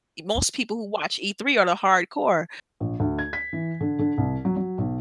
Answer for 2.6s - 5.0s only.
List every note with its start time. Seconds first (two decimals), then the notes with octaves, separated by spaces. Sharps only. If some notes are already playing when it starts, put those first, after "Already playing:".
2.80 A#1
3.00 D2
3.18 G#6
3.33 B6
3.53 E3
3.81 D3
3.99 D3
4.18 C2
4.45 F#3
4.56 F#3
4.78 B1